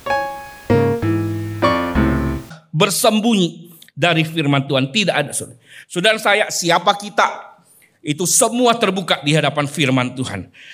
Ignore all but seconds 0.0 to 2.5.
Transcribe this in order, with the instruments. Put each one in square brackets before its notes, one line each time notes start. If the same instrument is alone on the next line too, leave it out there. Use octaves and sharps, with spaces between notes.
[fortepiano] C#5 G#5
[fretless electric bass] G#2 C#3 [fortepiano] A#3
[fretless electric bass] G#2 [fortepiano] E3
[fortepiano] F2 D5 C#6
[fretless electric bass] C#2 [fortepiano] A2 C3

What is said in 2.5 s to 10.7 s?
bersembunyi dari firman Tuhan. Tidak ada saudara. Saya, siapa kita? Itu semua terbuka di hadapan firman Tuhan.